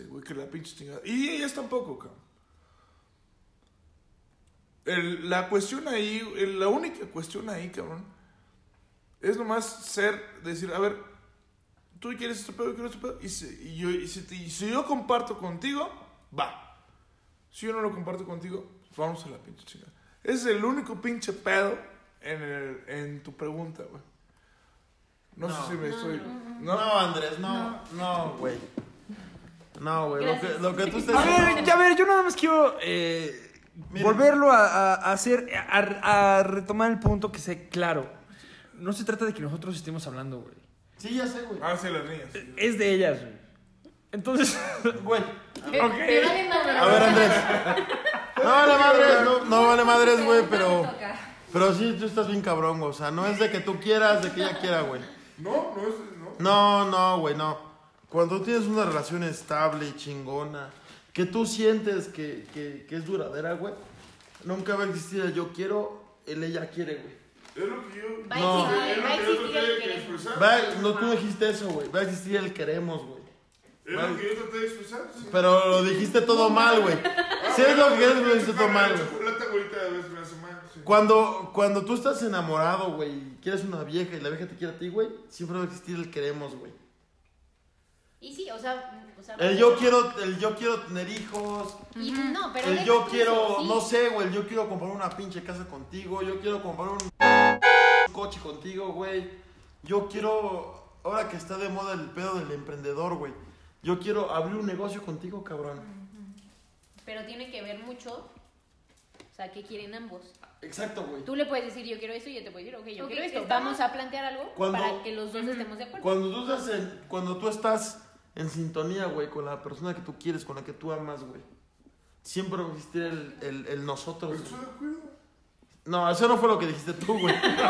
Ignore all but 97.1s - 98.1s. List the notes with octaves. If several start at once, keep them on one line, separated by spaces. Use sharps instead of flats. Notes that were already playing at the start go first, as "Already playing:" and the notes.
G#2 B3 C#5 G#5 A5
G#4 A#4 B4 F#5 G5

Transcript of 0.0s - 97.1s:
güey, que la pinche chingada. Y ellas tampoco, cabrón. El- la cuestión ahí, el- la única cuestión ahí, cabrón, es nomás ser, decir, a ver, tú quieres este pedo, yo quiero este pedo, y, si, y yo, y si, te- y si yo comparto contigo, va. Si yo no lo comparto contigo, vamos a la pinche chingada. Ese es el único pinche pedo en, el- en tu pregunta, güey. No, No. sé si me estoy... No, ¿No? Andrés, no, no, güey. No, güey, lo que, lo que tú estás A ver, a ver, yo nada más quiero eh, Miren. volverlo a, a- a hacer, a, a retomar el punto que sé claro. No se trata de que nosotros estemos hablando, güey. Sí, ya sé, güey. Ah, sí, las niñas. sí. Es de ellas, güey. Entonces, Güey. Madre. A ver, Andrés. No vale madres, no, no vale madres, güey, pero... Pero sí, tú estás bien cabrón, güey. O sea, no es de que tú quieras, de que ella quiera, güey. No, no es... No. No, no, güey, no. Cuando tienes una relación estable, chingona, que tú sientes que, que, que es duradera, güey, nunca va a existir el yo quiero, el ella quiere, güey. Es lo que yo... Va a No. existir, Es va a lo que yo existir traté el de querer. expresar. Va, no, tú dijiste eso, güey. Va a existir el queremos, güey. Es lo que yo traté de expresar. sí. Pero lo dijiste todo mal, güey. Si es lo que quieres, lo dijiste todo mal, sí. Cuando, cuando tú estás enamorado, güey, y quieres una vieja y la vieja te quiere a ti, güey, siempre va a existir el queremos, güey. Y sí, o sea, o sea El yo quiero, el yo quiero tener hijos, Y no, pero el yo quiero, eso, sí. no sé, güey, el yo quiero comprar una pinche casa contigo, yo quiero comprar un